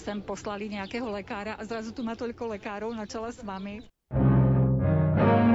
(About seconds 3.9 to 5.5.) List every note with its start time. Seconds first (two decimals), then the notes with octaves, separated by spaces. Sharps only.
4.12 C2 C#3 F3
4.79 F#2 D#3
5.13 G#2 C#3 F#3 A#3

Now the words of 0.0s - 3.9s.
sem poslali nejakého lekára a zrazu tu má toľko lekárov na čele s vami.